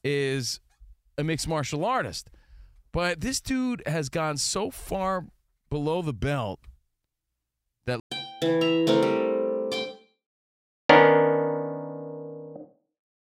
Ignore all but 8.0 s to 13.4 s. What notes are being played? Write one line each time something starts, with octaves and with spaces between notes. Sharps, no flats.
G5
E3
E5 A#5
A3 C4 D4 A#4
G3
G5 C6 D6
D#3 B3 C#4 D4 A#4